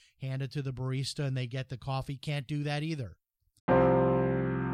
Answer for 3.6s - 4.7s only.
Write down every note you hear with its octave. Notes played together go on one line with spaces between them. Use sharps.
C2 C3 F3 C4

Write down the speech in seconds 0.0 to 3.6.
hand it to the barista, and they get the coffee. Can't do that either.